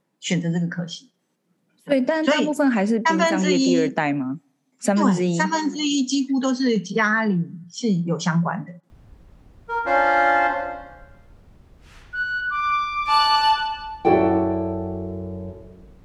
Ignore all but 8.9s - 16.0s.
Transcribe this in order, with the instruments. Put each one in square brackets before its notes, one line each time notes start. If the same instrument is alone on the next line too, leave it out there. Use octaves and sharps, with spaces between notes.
[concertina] A#4
C#4 D4 F4 C5
[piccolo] F#6
D6
[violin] A5 F#6
[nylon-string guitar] F#2 E4 F#4 A4 D5 G5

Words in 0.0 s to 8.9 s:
选择这个科系。对，但大部分还是三分之一第二代吗？三分之一，三分之一几乎都是家里是有相关的，